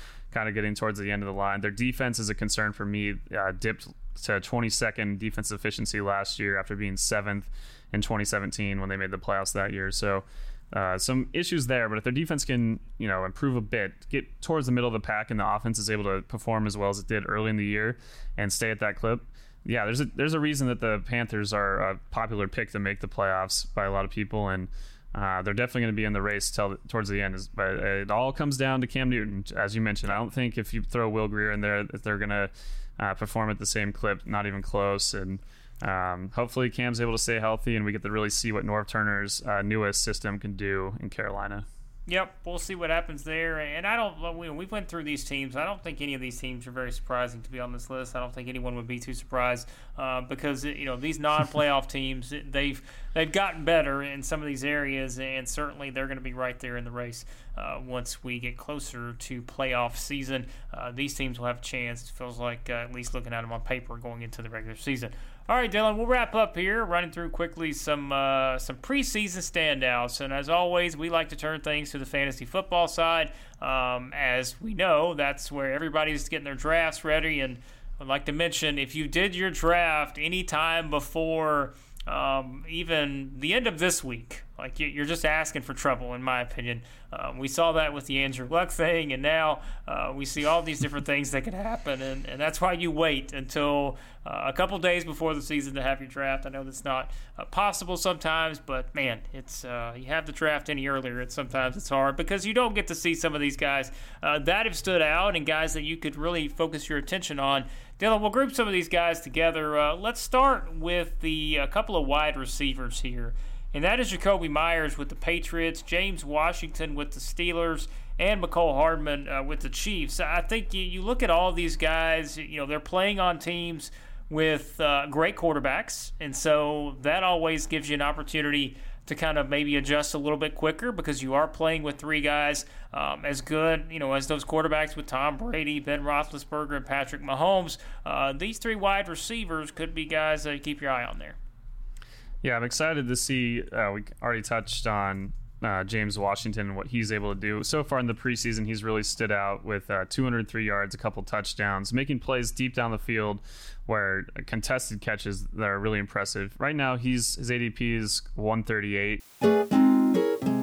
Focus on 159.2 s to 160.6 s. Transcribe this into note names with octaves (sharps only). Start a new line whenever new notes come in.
A3 G#4 B4 D5 G#5
G#3 C4 D#4 F4
E4 G#4 A#4 C#5
C3 G#3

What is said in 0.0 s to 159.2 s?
kind of getting towards the end of the line. Their defense is a concern for me. Uh, dipped to 22nd defensive efficiency last year after being seventh in 2017 when they made the playoffs that year. So uh, some issues there, but if their defense can, you know, improve a bit, get towards the middle of the pack, and the offense is able to perform as well as it did early in the year, and stay at that clip, yeah, there's a there's a reason that the Panthers are a popular pick to make the playoffs by a lot of people, and uh, they're definitely going to be in the race till, towards the end. But it all comes down to Cam Newton, as you mentioned. I don't think if you throw Will Grier in there, that they're going to uh, perform at the same clip, not even close. And um, hopefully, Cam's able to stay healthy, and we get to really see what Norv Turner's uh, newest system can do in Carolina. Yep, we'll see what happens there. And I don't. We, we went through these teams. I don't think any of these teams are very surprising to be on this list. I don't think anyone would be too surprised uh, because you know these non-playoff teams they've they've gotten better in some of these areas, and certainly they're going to be right there in the race uh, once we get closer to playoff season. Uh, these teams will have a chance. It feels like uh, at least looking at them on paper going into the regular season. All right, Dylan, we'll wrap up here, running through quickly some uh, some preseason standouts. And as always, we like to turn things to the fantasy football side. Um, as we know, that's where everybody's getting their drafts ready. And I'd like to mention if you did your draft anytime before um, even the end of this week, like you're just asking for trouble, in my opinion. Um, we saw that with the Andrew Luck thing, and now uh, we see all these different things that could happen, and, and that's why you wait until uh, a couple days before the season to have your draft. I know that's not uh, possible sometimes, but man, it's uh, you have the draft any earlier, and sometimes it's hard because you don't get to see some of these guys uh, that have stood out and guys that you could really focus your attention on. Dylan, we'll group some of these guys together. Uh, let's start with the a couple of wide receivers here and that is Jakobi Meyers with the Patriots, James Washington with the Steelers, and Mecole Hardman uh, with the Chiefs. I think you, you look at all these guys, you know, they're playing on teams with uh, great quarterbacks, and so that always gives you an opportunity to kind of maybe adjust a little bit quicker because you are playing with three guys um, as good, you know, as those quarterbacks with Tom Brady, Ben Roethlisberger, and Patrick Mahomes. Uh, these three wide receivers could be guys that you keep your eye on there. Yeah, I'm excited to see. Uh, we already touched on uh, James Washington and what he's able to do. So far in the preseason, he's really stood out with uh, 203 yards, a couple touchdowns, making plays deep down the field where contested catches that are really impressive. Right now, he's his ADP is 138.